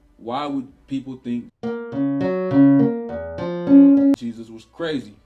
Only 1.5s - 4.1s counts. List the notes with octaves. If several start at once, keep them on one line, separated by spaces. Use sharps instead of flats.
A#3
C#3
F#3
C#3
A#3
E2
F3
C#4
C#4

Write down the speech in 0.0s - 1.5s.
why would people think